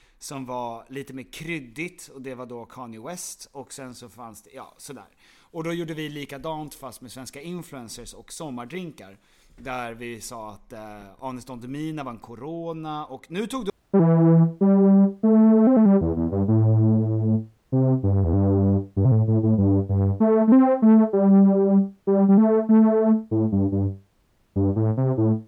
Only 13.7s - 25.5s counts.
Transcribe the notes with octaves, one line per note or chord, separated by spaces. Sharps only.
G3
E3
G3
A3
C4
A3
G3
E2
E2
G2
A2
C3
G2
E2
G2
G2
C3
A2
A2
A2
G2
G2
A3
A3
C4
A3
G3
G3
G3
A3
A3
A2
G2
G2
G2
A2
C3
A2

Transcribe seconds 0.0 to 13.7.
Som var lite mer kryddigt och det var då Kanye West. Och sen så fanns det, ja sådär. Och då gjorde vi likadant fast med svenska influencers och sommardrinkar. Där vi sa att eh, Anis Don Demina var en Corona och nu tog du